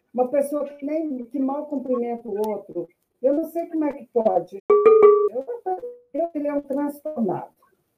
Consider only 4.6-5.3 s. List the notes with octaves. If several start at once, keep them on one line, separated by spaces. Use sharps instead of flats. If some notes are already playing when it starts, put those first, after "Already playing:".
G#4
A4
G#4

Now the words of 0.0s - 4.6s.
Uma pessoa que, nem, que mal cumprimenta o outro. Eu não sei como é que pode.